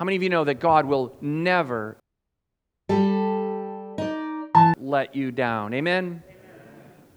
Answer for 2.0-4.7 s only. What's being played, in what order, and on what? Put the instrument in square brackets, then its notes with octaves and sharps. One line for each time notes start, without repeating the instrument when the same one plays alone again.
[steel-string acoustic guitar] G3 G4 A4
D#4 D5
[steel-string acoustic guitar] E3 [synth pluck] A5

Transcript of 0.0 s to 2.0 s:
many of you know that God will never